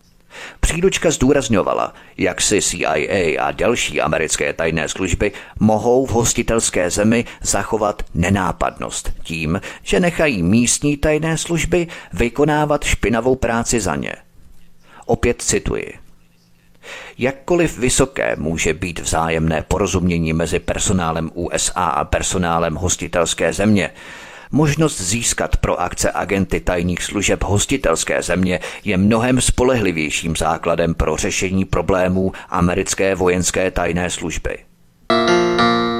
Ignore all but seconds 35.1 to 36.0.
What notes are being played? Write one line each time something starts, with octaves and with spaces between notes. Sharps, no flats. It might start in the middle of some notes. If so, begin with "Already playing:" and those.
Already playing: A#2 E4
F3
A#2